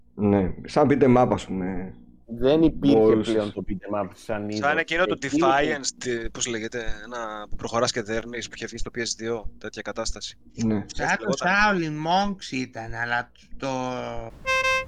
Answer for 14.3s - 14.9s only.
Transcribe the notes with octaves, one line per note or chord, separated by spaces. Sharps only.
C5
C5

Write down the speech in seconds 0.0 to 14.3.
Ναι, σαν beat'em up ας πούμε. Δεν υπήρχε Μπορούσες. πλέον το beat'em up σαν είδος. Σαν εκείνο το Εκεί- Defiance, τι- πώς λέγεται, ένα που προχωράς και δέρνεις που είχε βγει στο PS2, τέτοια κατάσταση. Ναι. Σαν το λεγόταν. Shaolin Monks ήταν, αλλά το,